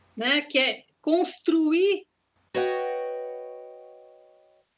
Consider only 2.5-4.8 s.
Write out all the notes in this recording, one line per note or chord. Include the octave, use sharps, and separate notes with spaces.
F#4 B4 C#5 D#5 F#5 G5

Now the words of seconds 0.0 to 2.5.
né? que é construir